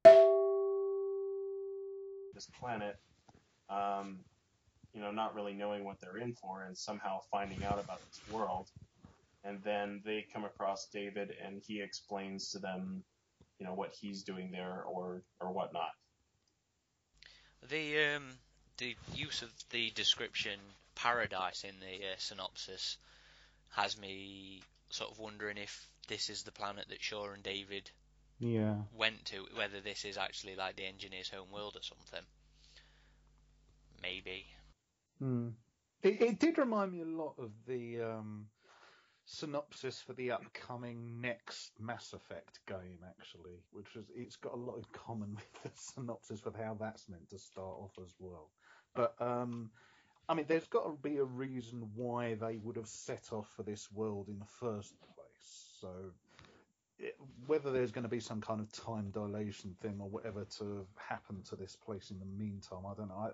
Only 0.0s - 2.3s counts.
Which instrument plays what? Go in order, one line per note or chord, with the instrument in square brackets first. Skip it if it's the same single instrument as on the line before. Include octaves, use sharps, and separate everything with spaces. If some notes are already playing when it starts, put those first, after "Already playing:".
[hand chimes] G4 [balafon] E5